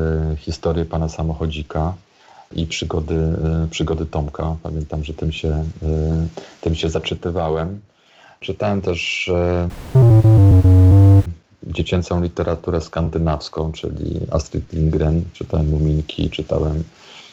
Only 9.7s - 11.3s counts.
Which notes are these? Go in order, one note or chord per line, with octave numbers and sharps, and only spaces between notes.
C3
A#2
A2
A2
G2
F#2
F#2
G2